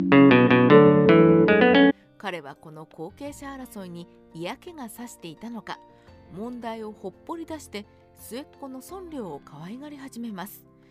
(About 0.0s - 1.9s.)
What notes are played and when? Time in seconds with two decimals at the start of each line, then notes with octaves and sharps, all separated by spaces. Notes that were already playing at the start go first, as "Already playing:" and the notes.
Already playing: F#3 C#4 E4
0.12 C#3
0.31 B2
0.51 B2
0.70 D3 F#3 A3 D4 A4 C#5
1.09 E3
1.48 G#3
1.61 B3
1.75 C#4